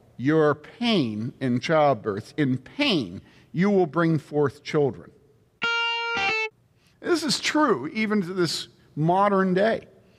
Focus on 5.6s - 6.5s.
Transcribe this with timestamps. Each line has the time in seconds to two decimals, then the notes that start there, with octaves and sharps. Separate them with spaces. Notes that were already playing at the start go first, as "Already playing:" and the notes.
5.64 A#4
6.17 G4
6.28 A4